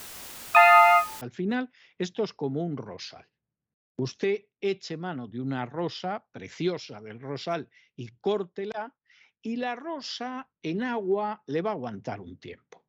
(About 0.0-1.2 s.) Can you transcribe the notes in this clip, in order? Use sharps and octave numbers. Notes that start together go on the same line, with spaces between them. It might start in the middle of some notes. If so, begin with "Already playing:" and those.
F5 A5 D#6